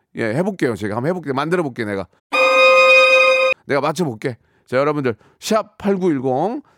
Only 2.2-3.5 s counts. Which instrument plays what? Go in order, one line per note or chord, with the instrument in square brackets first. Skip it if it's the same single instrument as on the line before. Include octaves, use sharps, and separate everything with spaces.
[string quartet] C5 D#6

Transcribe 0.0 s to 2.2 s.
예, 해볼게요. 제가 한번 해볼게요. 만들어 볼게 내가.